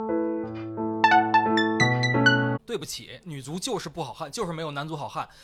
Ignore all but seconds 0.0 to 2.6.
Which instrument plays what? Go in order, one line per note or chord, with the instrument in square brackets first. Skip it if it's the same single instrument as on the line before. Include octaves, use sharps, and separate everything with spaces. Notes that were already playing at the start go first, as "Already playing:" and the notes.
Already playing: [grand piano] A3
E4 B4
A2
A3 E4
[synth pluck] A5
[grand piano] A2 [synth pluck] F#5
[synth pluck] A5
[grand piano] A3 E4
[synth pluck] A6
[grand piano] B2 [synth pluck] B6
[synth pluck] B6
[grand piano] A3 C#4
[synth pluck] F#6